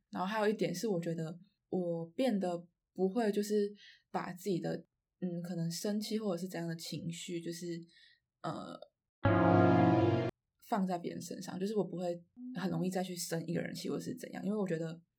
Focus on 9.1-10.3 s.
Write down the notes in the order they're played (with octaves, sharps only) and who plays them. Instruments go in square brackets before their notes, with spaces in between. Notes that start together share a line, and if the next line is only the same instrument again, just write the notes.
[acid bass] G#2 [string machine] B2 A#3 F4 [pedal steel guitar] F3 C#4 [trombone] E4